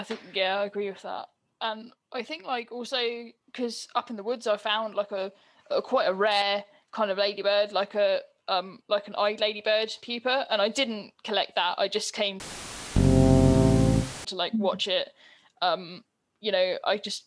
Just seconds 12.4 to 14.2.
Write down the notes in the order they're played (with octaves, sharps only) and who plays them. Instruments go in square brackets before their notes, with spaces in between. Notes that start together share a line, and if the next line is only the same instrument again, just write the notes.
[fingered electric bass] F#1 [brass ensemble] C3
[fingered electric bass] A1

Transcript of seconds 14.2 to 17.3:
to like watch it. Um, you know, I just